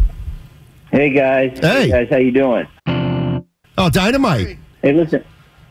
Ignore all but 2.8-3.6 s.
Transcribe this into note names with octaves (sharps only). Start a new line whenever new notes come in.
E2 C3 F3 D4